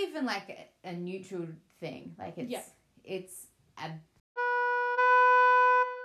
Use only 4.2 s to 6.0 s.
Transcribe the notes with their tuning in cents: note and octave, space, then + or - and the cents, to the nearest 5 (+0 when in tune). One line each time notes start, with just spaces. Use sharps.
B4 -20
B4 +20